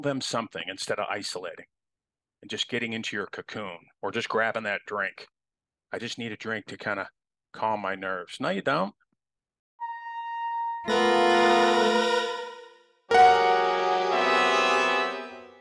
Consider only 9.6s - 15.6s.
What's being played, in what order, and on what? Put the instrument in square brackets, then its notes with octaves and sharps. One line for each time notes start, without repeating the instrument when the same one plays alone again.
[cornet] A#5
[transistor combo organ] A3 [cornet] B3 [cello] F4 [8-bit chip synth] A#4 B4 A#6
[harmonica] F#3 G4 G#4 [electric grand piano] A#4 F#5
[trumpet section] B3 C4 E5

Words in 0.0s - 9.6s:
them something instead of isolating and just getting into your cocoon or just grabbing that drink. I just need a drink to kind of calm my nerves. No, you don't.